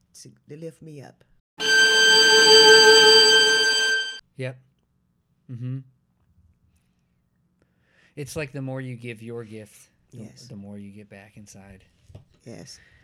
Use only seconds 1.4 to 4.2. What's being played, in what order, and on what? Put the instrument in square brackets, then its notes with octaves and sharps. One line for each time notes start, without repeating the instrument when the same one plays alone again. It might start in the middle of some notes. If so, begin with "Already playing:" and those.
[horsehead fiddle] A4 [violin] G6